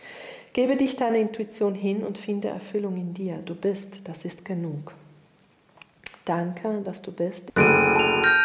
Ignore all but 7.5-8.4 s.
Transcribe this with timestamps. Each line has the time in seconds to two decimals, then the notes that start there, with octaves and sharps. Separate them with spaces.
7.56 F#1 D2 F#6 D7 D#7
7.96 A5 F7
8.24 F6 G6 A#6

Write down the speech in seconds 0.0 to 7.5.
Gebe dich deiner Intuition hin und finde Erfüllung in dir. Du bist, das ist genug. Danke, dass du bist.